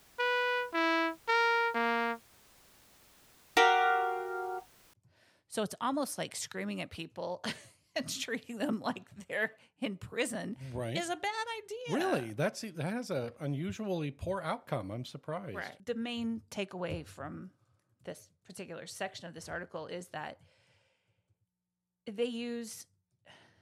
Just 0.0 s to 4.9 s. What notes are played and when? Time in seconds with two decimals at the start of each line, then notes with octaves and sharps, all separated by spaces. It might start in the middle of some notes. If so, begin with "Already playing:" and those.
0.19 B4
0.74 E4
1.28 A#4
1.75 A#3
3.57 F#4 G4 A#4 F5